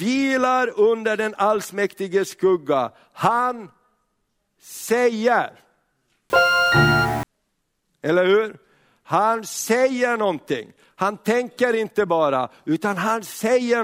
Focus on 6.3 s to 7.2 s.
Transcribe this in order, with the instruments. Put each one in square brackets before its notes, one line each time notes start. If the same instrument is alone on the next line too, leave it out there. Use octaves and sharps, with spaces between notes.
[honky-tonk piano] C5 F5 [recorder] F6
[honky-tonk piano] D2 A#2 A#6